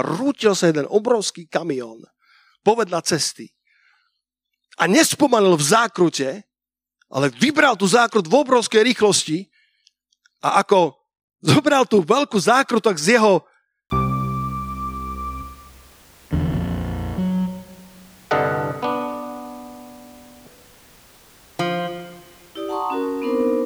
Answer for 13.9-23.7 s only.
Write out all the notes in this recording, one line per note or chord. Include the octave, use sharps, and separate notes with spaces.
C2 D6
F1 E2 D3
A#1 F2
F#3
C2 G2 D3 A4 D#5 F#5
B3 D4
F3
E4 G4 D5 D#6
F#5 A5 A#5 C6 C#6 D#6
C#4 F#4 A#4
B3 C4 D4 D#4 A#4 C5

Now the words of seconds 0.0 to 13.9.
rútil sa jeden obrovský kamión povedla cesty. A nespomanul v zákrute, ale vybral tú zákrut v obrovskej rýchlosti a ako zobral tú veľkú zákrutok z jeho,